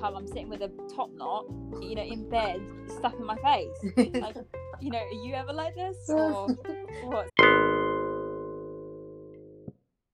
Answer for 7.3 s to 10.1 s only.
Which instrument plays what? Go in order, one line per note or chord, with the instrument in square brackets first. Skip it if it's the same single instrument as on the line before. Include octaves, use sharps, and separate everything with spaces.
[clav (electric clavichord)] G#1 B3 [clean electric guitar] C6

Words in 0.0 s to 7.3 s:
time I'm sitting with a top knot you know in bed stuck in my face like you know are you ever like this or what